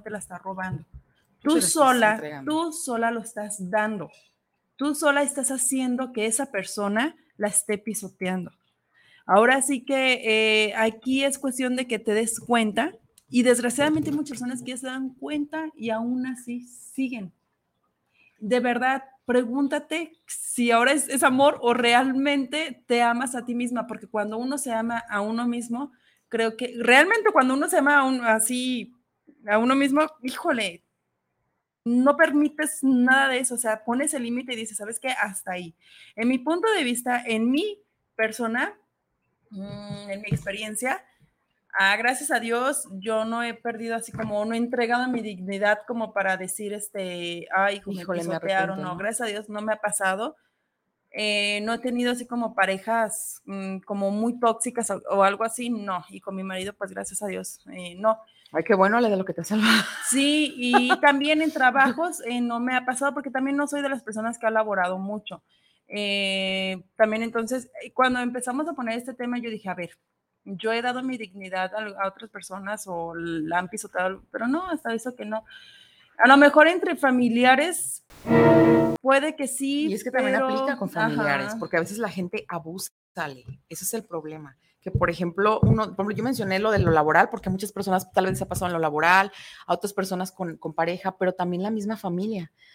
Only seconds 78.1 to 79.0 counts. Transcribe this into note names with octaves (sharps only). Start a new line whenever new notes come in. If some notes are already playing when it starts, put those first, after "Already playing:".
D#2 A#2 D3 A#3 E4 A#4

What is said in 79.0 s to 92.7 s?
puede que sí. Y es que también aplica con familiares, porque a veces la gente abusa, sale. Ese es el problema. Que, por ejemplo, uno, por ejemplo, yo mencioné lo de lo laboral, porque muchas personas tal vez se ha pasado en lo laboral, a otras personas con, con pareja, pero también la misma familia.